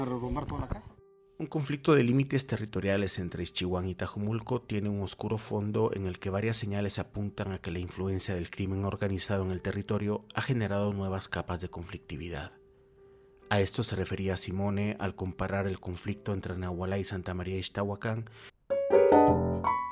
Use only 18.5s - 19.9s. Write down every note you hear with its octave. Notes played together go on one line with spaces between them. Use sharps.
C#5
G4 G#4 A#4 B4 C#5
D4 G#4 B4 D#5 F#5 A5
F1
B5 C#6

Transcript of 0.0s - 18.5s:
a derrumbar toda la casa. Un conflicto de límites territoriales entre Ischiguán y Tajumulco tiene un oscuro fondo en el que varias señales apuntan a que la influencia del crimen organizado en el territorio ha generado nuevas capas de conflictividad. A esto se refería Simone al comparar el conflicto entre Nahualá y Santa María Ixtahuacán,